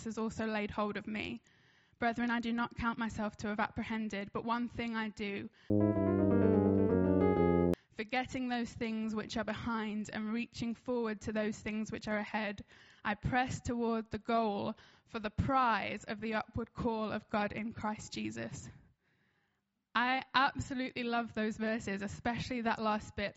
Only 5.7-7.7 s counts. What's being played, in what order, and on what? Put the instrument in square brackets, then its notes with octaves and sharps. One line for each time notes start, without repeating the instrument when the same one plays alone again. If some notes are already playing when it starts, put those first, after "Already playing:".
Already playing: [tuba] G#2
[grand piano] E4
[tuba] G2 [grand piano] E4
[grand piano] F4
D#4
A#3
A3
G#3
A3
A3
[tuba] F#2 [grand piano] A#3
[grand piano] D4
G#4
[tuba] F2 [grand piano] G#4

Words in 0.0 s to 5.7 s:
has also laid hold of me. Brethren, I do not count myself to have apprehended, but one thing I do